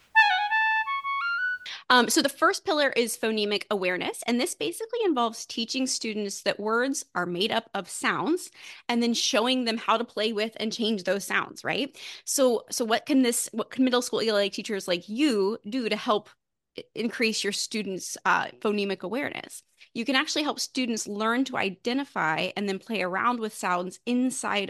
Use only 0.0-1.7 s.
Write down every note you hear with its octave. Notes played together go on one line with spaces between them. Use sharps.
A5
G#5
F#5
G#5
A5
C#6
C#6
F6
F#6